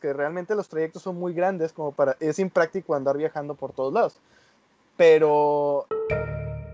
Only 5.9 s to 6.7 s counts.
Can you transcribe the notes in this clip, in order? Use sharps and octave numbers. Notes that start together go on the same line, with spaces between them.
A4
D2 A2 G3 A#4 D#5 D7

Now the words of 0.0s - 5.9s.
que realmente los trayectos son muy grandes, como para, es impráctico andar viajando por todos lados, pero,